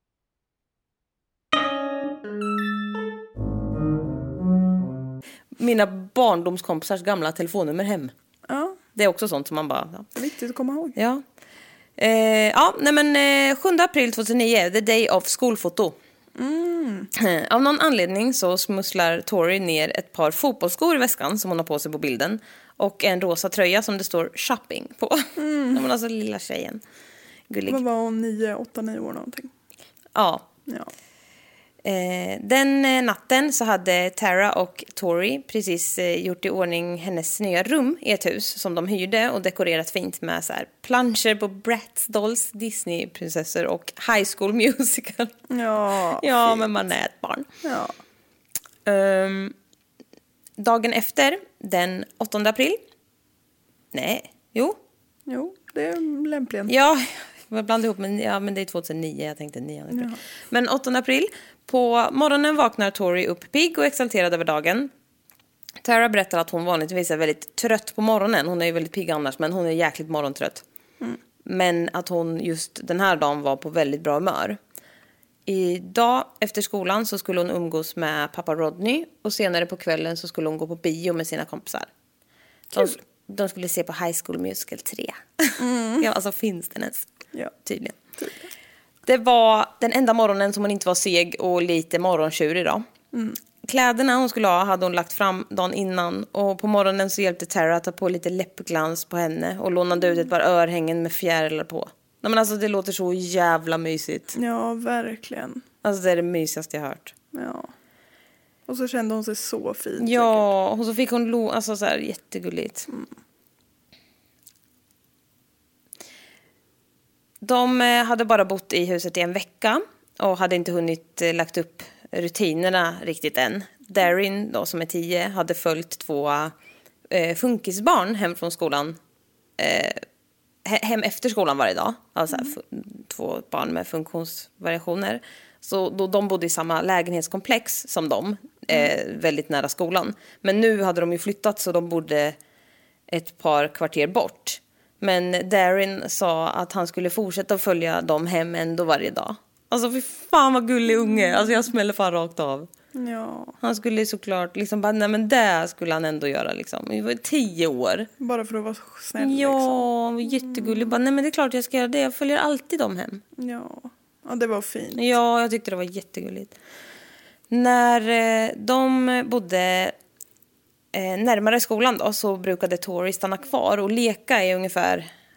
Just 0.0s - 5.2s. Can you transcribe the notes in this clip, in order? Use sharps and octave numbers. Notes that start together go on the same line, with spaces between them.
C#4 D4 D#5
G#3
E6
A6
A4
G#1 A2
D3 D#3
D#2 C3
F#3
C3